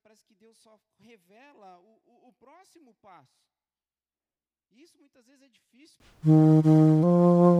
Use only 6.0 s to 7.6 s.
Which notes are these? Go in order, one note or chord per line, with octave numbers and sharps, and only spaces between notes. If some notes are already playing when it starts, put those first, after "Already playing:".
D#3
D#3
F3